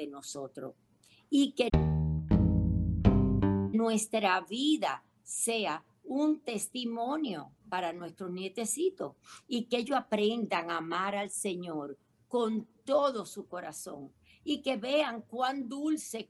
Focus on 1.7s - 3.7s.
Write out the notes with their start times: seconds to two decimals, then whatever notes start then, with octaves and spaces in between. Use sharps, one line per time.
1.74 D#2
2.31 A1 F2 G#2
3.05 G#1 G2 C3
3.42 G2